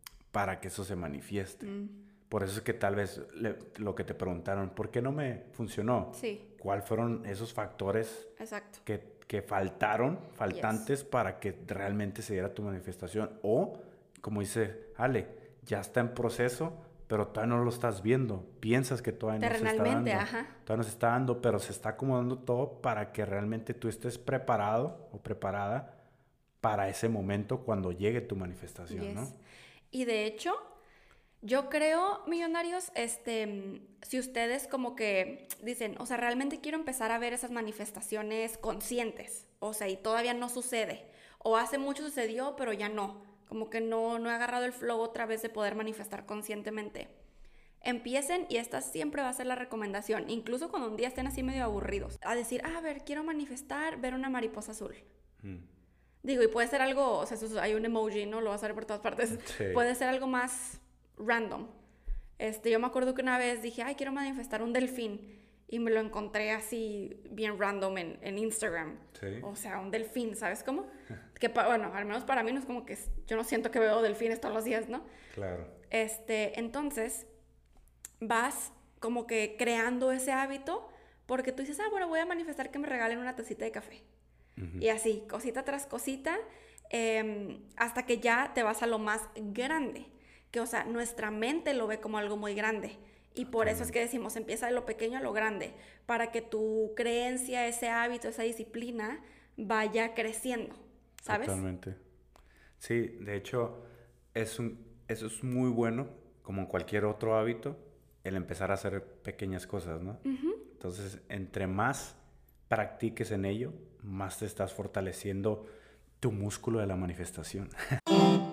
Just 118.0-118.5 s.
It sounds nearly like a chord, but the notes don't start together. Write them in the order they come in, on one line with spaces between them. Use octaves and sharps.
E4 G3 F3 D#3 C4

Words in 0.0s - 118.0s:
para que eso se manifieste. Mm. Por eso es que tal vez lo que te preguntaron, ¿por qué no me funcionó? Sí. ¿Cuáles fueron esos factores Exacto. Que, que faltaron, faltantes para que realmente se diera tu manifestación? O, como dice Ale, ya está en proceso, pero todavía no lo estás viendo. Piensas que todavía no se está dando. Ajá. Todavía no se está dando, pero se está acomodando todo para que realmente tú estés preparado o preparada para ese momento cuando llegue tu manifestación, ¿no? Y de hecho, yo creo, millonarios, este, si ustedes como que dicen, o sea, realmente quiero empezar a ver esas manifestaciones conscientes, o sea, y todavía no sucede, o hace mucho sucedió, pero ya no, como que no, no he agarrado el flow otra vez de poder manifestar conscientemente. Empiecen y esta siempre va a ser la recomendación, incluso cuando un día estén así medio aburridos, a decir, ah, a ver, quiero manifestar ver una mariposa azul. Mm. Digo, y puede ser algo, o sea, hay un emoji, ¿no? Lo vas a ver por todas partes. Puede ser algo más random. Este, yo me acuerdo que una vez dije, ay, quiero manifestar un delfín. Y me lo encontré así bien random en, en Instagram. O sea, un delfín, ¿sabes cómo? que bueno, al menos para mí no es como que yo no siento que veo delfines todos los días, ¿no? Claro. Este, entonces, vas como que creando ese hábito porque tú dices, ah, bueno, voy a manifestar que me regalen una tacita de café. Y así, cosita tras cosita, em, hasta que ya te vas a lo más grande que, o sea, nuestra mente lo ve como algo muy grande. Y por eso es que decimos, empieza de lo pequeño a lo grande, para que tu creencia, ese hábito, esa disciplina vaya creciendo, ¿sabes? Totalmente. Sí, de hecho, es un, eso es muy bueno, como cualquier otro hábito, el empezar a hacer pequeñas cosas, ¿no? Entonces, entre más practiques en ello, más te estás fortaleciendo tu músculo de la manifestación.